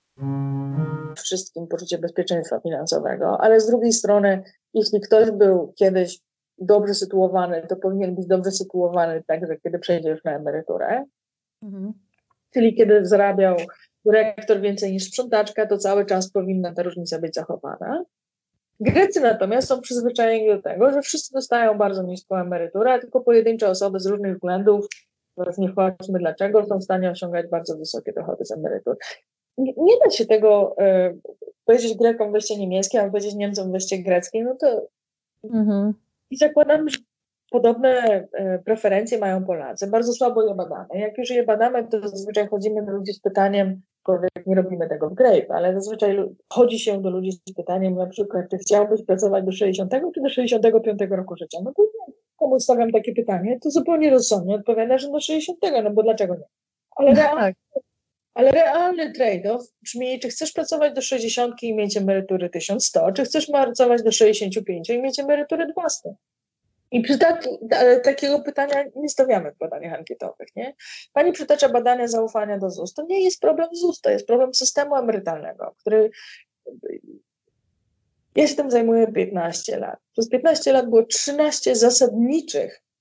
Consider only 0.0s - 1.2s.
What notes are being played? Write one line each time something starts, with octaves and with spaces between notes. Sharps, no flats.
C#3
D#3